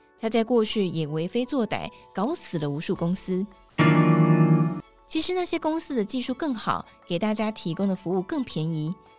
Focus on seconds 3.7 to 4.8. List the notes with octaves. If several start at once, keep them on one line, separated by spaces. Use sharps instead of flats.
D#3 E3 F#3 A#3 D4 F4